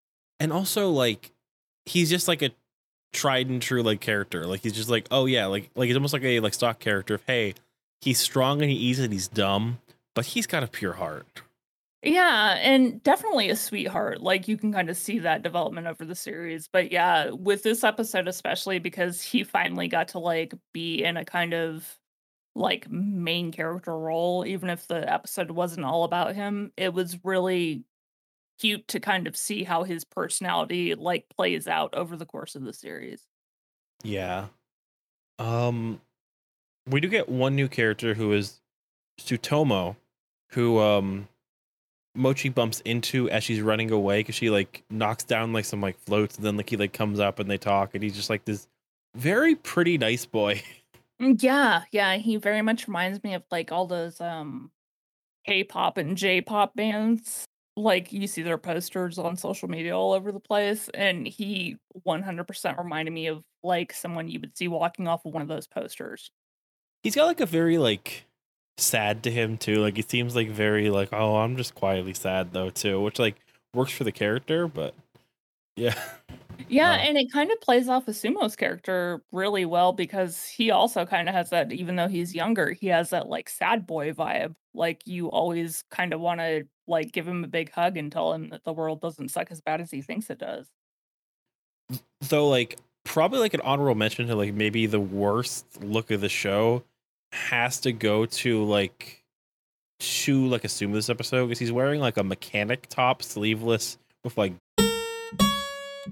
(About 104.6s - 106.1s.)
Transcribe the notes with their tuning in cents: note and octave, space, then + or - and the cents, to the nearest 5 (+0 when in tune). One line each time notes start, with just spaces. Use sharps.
A#4 -35
C#5 +20